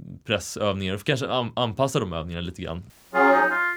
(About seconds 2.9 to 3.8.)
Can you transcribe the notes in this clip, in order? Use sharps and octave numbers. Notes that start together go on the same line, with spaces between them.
F#3 C#4 F4 G#4
D#4
F4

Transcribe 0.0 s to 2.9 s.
pressövningar och kanske an- anpassa de övningarna lite grann.